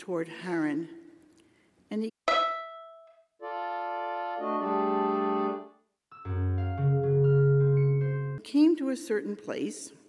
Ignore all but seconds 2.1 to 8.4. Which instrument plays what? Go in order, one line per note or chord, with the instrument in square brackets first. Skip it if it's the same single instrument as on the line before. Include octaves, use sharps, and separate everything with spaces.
[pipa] E5
[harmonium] F4 A4 D5
A3 D4 F#4 D#5
G3 A3 D4 G#4 A4 D5
[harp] E6
F#2
F5
C#3
F#3
F6
C4
C#7
C5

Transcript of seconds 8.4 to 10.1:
came to a certain place